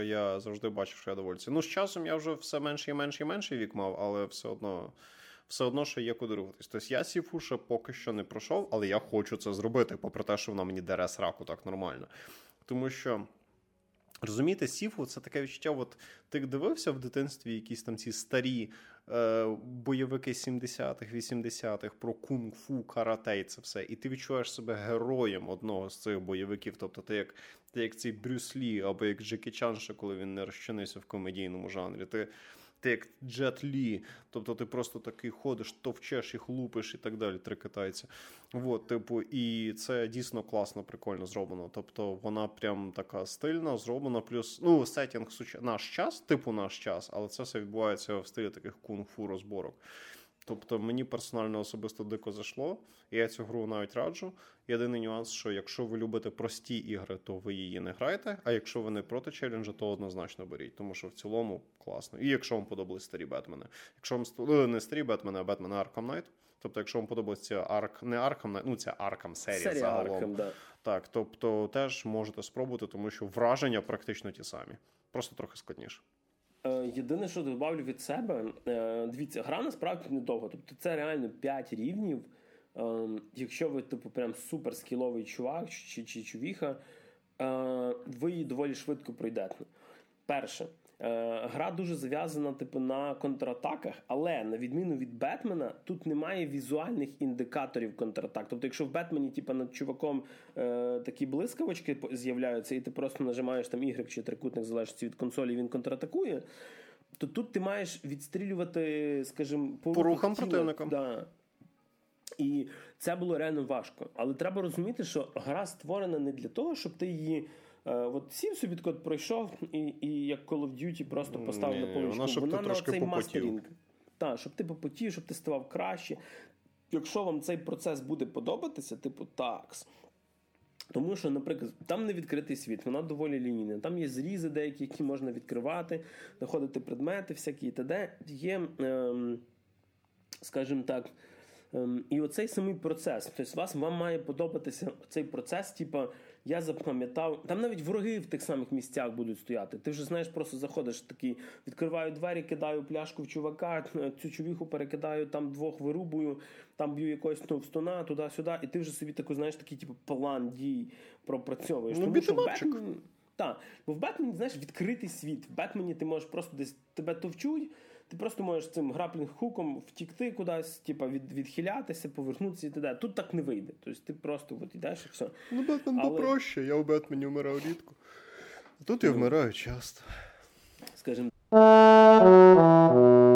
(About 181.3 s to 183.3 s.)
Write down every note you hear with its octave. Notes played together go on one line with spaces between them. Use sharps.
A3
F#3
E3
B2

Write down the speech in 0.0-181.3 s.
я завжди бачив, що я довольці. Ну, з часом я вже все менше і менше і менше вік мав, але все одно все одно, ще є куди рухатись. Тобто я Сіфуша поки що не пройшов, але я хочу це зробити, попри те, що вона мені дере сраку так нормально. Тому що. Розумієте, Сіфу це таке відчуття. От ти дивився в дитинстві якісь там ці старі е, бойовики 70-х, 80-х про кунг-фу, карате і це все. І ти відчуваєш себе героєм одного з цих бойовиків. Тобто, ти як ти як цей Брюс Лі, або як Джекі Чан, ще коли він не розчинився в комедійному жанрі. Ти ти як Джет Лі, тобто ти просто такий ходиш, товчеш їх, лупиш і так далі, три китайці. От, типу, і це дійсно класно, прикольно зроблено. Тобто вона прям така стильна, зроблена, плюс ну, сетінг наш час, типу наш час, але це все відбувається в стилі таких кунг-фу розборок. Тобто мені персонально особисто дико зайшло, і я цю гру навіть раджу. Єдиний нюанс, що якщо ви любите прості ігри, то ви її не граєте. А якщо ви не проти челенджа, то однозначно беріть, тому що в цілому класно. І якщо вам подобались старі Бетмени. Якщо вам ну, не старі Бетмени, а Бетмени Arkham Knight, Тобто, якщо вам подобається арк, не аркам, ну це аркам серія, серія загалом. Аркам, да. Так, тобто теж можете спробувати, тому що враження практично ті самі, просто трохи складніше. Е, єдине, що додавлю від себе, е, дивіться, гра насправді недовго. Тобто це реально 5 рівнів. Е, якщо ви, типу, прям супер скіловий чувак чи, чи чувіха, ви її доволі швидко пройдете. Перше, гра дуже зав'язана типу, на контратаках, але на відміну від Бетмена, тут немає візуальних індикаторів контратак. Тобто, якщо в Бетмені типу, над чуваком е, такі блискавочки з'являються, і ти просто нажимаєш там Y чи трикутник, залежить від консолі, і він контратакує, то тут ти маєш відстрілювати, скажімо, по рухам противника. Да. І це було реально важко. Але треба розуміти, що гра створена не для того, щоб ти її. Е, от сів собі код пройшов, і і як Call of Duty просто поставив на поличку. Вона, щоб вона ти на цей мастерінг. Так, щоб ти попотів, щоб ти ставав краще. Якщо вам цей процес буде подобатися, типу такс. Тому що, наприклад, там не відкритий світ, вона доволі лінійна. Там є зрізи, деякі, які можна відкривати, знаходити предмети, всякі і т.д. Є, ем, скажімо так. Ем, і оцей самий процес. Тобто вас вам має подобатися цей процес, типу, я запам'ятав. Там навіть вороги в тих самих місцях будуть стояти. Ти вже знаєш, просто заходиш такий, відкриваю двері, кидаю пляшку в чувака, цю чувіху перекидаю, там двох вирубую, там б'ю якогось товстуна, туди-сюди, і ти вже собі таку, знаєш, такий типу, план дій пропрацьовуєш. Ну, Тому що Бетмен, так, бо в Бетмені, знаєш, відкритий світ. В Бетмені ти можеш просто десь тебе товчуть, ти просто можеш цим граплінг-хуком втікти кудись, типа від, відхилятися, повернутися і т.д. Тут так не вийде. Тобто ти просто от йдеш і все. Ну, Бетмен Але... попроще, я у Бетмені вмирав рідко. Тут я ну. вмираю часто. Скажімо